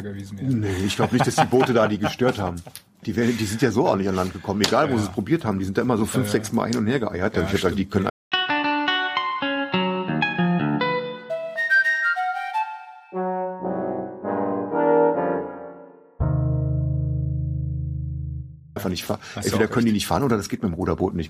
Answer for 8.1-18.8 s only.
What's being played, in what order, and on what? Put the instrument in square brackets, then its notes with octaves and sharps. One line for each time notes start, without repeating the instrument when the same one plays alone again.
[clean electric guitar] F#4
D4
D4
F#4
C6
C#4
F#3
D#2
G#5
F3
D2
B4
[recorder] E5
A#6
G6
A#6
F6
F#5
G5
A5
[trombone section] F#3
C2 G#2 F#3
G2 A#2 G#3
E2 D4 A#4
F2 D3 F3 G3 C#4
[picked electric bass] D#2 C3 D#3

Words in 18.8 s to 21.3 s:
einfach nicht fahren. Entweder können die nicht fahren oder das geht mit dem Ruderboot nicht.